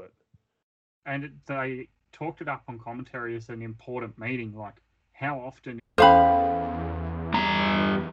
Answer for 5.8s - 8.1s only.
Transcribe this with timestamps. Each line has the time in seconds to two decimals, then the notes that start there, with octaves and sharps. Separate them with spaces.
5.98 E2 C#4 A4 C5 F5 B5
7.34 G2 A#5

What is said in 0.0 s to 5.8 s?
it. and they talked it up on commentary as an important meeting. Like, how often